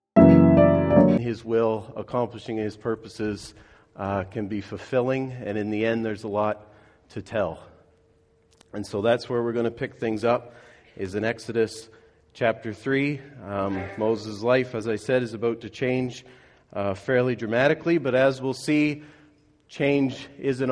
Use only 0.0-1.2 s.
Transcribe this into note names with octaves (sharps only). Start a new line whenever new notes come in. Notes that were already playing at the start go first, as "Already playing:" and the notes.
F#2 C#3 E3 A#3 E5
D5
D5
D3 F#3 A#3 C#5